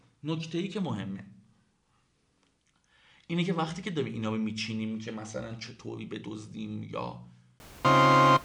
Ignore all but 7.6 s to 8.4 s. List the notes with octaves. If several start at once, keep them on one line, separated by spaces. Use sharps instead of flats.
C#3 C4 D#4 F4 C5